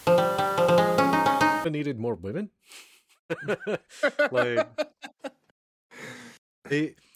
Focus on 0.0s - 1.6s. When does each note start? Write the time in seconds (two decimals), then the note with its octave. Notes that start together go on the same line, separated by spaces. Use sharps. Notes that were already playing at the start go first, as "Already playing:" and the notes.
0.07 F3
0.18 G3
0.38 G3
0.58 F3
0.68 F3
0.78 G#3
0.98 C#4
1.13 D#4
1.26 C#4
1.41 D#4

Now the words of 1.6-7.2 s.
of needed more women. like they